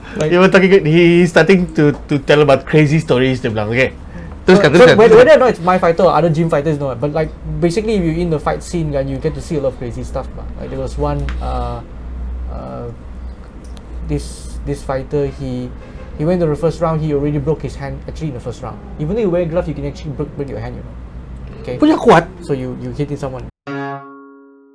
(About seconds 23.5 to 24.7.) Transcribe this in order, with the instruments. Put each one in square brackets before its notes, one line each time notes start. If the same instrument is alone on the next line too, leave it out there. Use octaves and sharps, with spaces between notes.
[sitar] C#3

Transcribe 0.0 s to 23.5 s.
Like- you were talking. He starting to to tell about crazy stories. Dia bilang, okay. Teruskan, so, teruskan. whether, whether or not it's my fighter or other gym fighters no but like basically if you're in the fight scene kan you get to see a lot of crazy stuff lah. like there was one uh, uh, this this fighter he he went to the first round he already broke his hand actually in the first round even though you wear gloves, you can actually break, break your hand you know okay Punya kuat. So you you hitting someone.